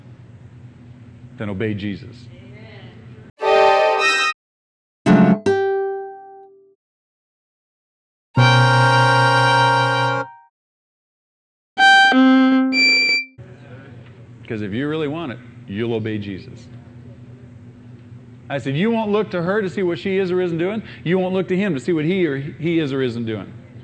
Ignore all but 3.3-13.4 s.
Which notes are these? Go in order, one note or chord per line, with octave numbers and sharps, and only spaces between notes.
G4 A4 C5 D5 D#5
D#6 E6 G6 A#6
C#3 F3 F#3 G#3 A3 D4
G4
B2 C#4 A#4 C5 G5 A#5
G5
C4
D7